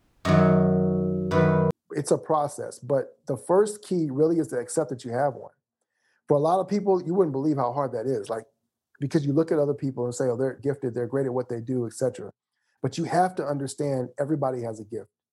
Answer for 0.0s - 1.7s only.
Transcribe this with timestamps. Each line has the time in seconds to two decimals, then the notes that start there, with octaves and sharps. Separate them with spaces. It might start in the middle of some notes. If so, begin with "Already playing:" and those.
0.25 F#2 D#3 F#3 D#5
1.31 F#2 D#3 F#3 B4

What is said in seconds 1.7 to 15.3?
It's a process, but the first key really is to accept that you have one. For a lot of people, you wouldn't believe how hard that is. Like because you look at other people and say, oh, they're gifted, they're great at what they do, etc. But you have to understand everybody has a gift.